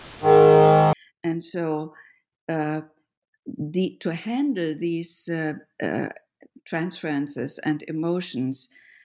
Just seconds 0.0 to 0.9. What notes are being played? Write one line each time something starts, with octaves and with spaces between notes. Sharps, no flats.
G#2 D#3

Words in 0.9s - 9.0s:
And so, uh, the, to handle these uh, uh, transferences and emotions